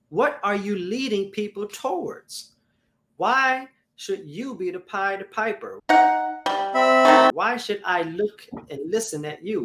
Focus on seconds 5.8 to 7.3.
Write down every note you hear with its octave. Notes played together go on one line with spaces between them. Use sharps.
D#4 F#5
G3
C4 E5 B5
D#3 F#3 A3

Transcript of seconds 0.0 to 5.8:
What are you leading people towards? Why should you be the Pied Piper?